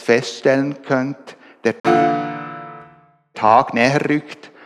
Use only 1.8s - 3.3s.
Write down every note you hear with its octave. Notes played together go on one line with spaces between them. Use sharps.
A#2 D3 E3 F4 F#5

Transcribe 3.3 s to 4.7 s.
Tag näher rückt,